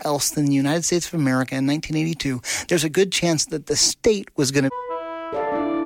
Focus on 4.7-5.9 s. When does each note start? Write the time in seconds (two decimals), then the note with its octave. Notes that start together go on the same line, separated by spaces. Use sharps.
4.71 B4
4.90 E4
5.33 A4 D5 F5
5.52 D4 E4 D5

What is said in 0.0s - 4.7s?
else than the United States of America in 1982, there's a good chance that the state was going to